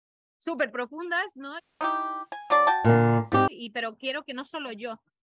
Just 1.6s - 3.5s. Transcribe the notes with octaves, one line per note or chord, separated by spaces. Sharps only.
D#4 E4 G4
G#5
F#3 D4 D5
F#4 G5 A5
A#2 D3
G#2 G3 C4 G4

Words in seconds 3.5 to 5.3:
Y pero quiero que no solo yo